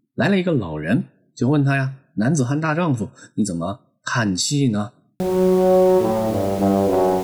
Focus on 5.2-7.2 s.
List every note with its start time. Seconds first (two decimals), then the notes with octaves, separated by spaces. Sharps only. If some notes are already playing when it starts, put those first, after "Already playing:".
Already playing: F#3
6.01 A2
6.30 G2
6.58 G2
6.87 F#2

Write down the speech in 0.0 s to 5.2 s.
来了一个老人，就问他呀：“男子汉大丈夫，你怎么叹气呢？”